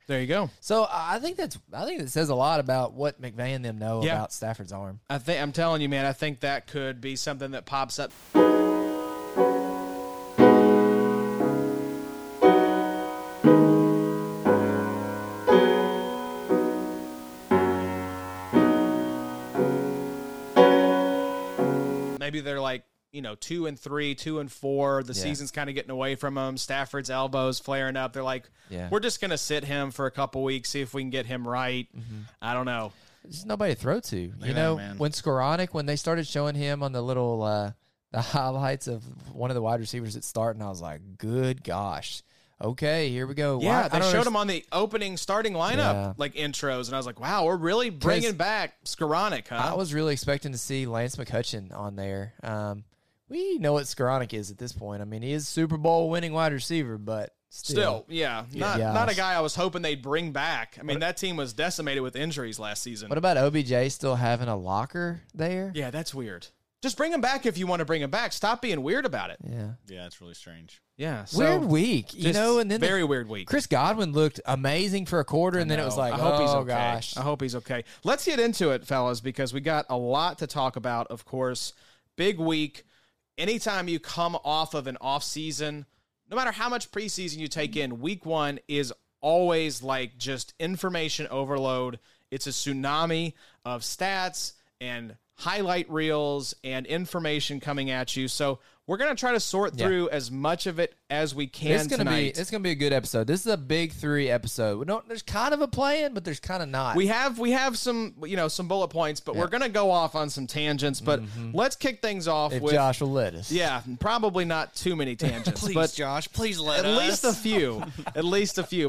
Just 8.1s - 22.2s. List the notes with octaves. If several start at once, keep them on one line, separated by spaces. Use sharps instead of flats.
F#3 D#4 G#4 B4
F#3 C#4 F#4 B4
B2 G#3 D#4 F#4 B4
C#3 B3 D#4
F#3 D#4 F#4 B4
D#3 G#3 D#4 B4
G#2 F#3 C#4 G#4 B4
F#3 B3 G#4 B4
F#3 B3 D#4
F#2 F#3 C#4
B2 F#3 D#4
C#3 F#3 B3
F#3 C#4 F#4 B4
C#3 F#3 B3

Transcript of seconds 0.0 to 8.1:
There you go. So I think that's I think that says a lot about what McVay and them know Yeah. about Stafford's arm. I think I'm telling you, man. I think that could be something that pops up.